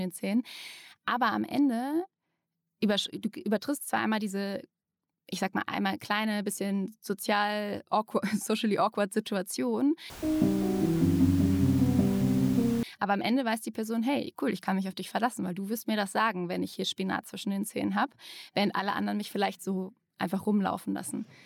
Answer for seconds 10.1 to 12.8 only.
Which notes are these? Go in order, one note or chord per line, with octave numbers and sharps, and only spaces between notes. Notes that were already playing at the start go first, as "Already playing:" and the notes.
D#4
G3
F#4
E3
F#2
F#2
G3
C3
B3
G3
C3
C3
A#3